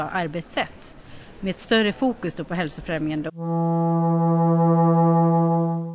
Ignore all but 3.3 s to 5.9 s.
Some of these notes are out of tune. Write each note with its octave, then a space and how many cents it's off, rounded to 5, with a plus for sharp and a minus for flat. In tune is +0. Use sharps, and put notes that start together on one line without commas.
E3 +20